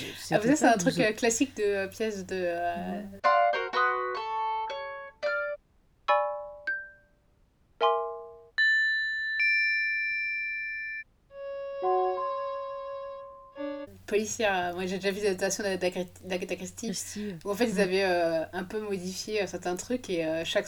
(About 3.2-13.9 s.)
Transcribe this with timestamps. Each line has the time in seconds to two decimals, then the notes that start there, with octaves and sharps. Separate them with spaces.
3.24 D5 F5 F#5 C6
3.53 F#4 A#4 C5
3.73 F#4 B4 C6 D#6
4.15 A4 C#6
4.70 C#5
5.23 D5 F6
6.08 D5 G#5 B5 C#6 E6
6.67 G6
7.81 A#4 E5 G#5 C6 D6
8.58 A6
9.40 D7
11.34 C#5
11.82 F#4 F#5 C6
12.17 C6
13.54 D4 C#5